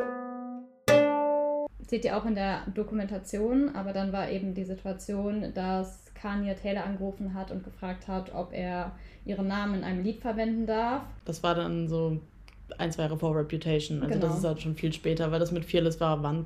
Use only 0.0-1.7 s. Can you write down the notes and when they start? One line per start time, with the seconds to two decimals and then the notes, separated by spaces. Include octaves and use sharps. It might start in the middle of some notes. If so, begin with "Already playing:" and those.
Already playing: B3
0.88 D4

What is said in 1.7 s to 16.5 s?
seht ihr auch in der Dokumentation, aber dann war eben die Situation, dass Kanye Taylor angerufen hat und gefragt hat, ob er ihren Namen in einem Lied verwenden darf. Das war dann so ein, zwei Jahre vor Reputation. Also genau. das ist halt schon viel später, weil das mit Fearless war, wann?